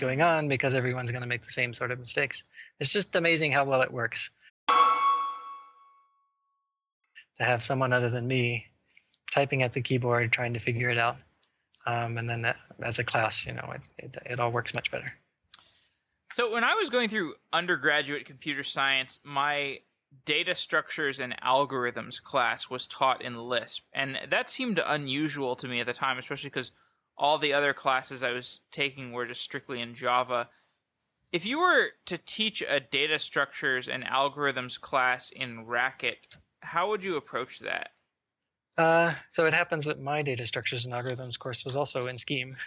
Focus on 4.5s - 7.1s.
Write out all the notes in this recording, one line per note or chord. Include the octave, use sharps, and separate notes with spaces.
C#6 E6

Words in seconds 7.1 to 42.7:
to have someone other than me typing at the keyboard trying to figure it out. Um, and then that, as a class, you know, it, it, it all works much better. So when I was going through undergraduate computer science, my data structures and algorithms class was taught in Lisp. And that seemed unusual to me at the time, especially because all the other classes I was taking were just strictly in Java. If you were to teach a data structures and algorithms class in Racket, how would you approach that? Uh, so it happens that my data structures and algorithms course was also in Scheme